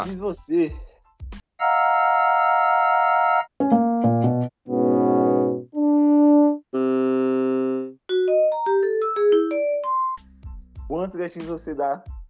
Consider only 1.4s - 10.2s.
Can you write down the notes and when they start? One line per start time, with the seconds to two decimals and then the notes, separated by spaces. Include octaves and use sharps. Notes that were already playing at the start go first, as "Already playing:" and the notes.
1.60 D#5 F5 F#5 A#5 E6 F6
3.60 C#4
3.71 A#3
4.04 A#2
4.24 B2
4.68 G#2 B2 B3 C#4
5.76 D4
6.74 C3
8.09 F#4
8.28 D#5
8.52 A#5
8.66 G4
8.83 A4
9.02 E6
9.16 G#4
9.32 E4
9.51 D5
9.84 C6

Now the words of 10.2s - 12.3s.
Quantos gatinhos você dá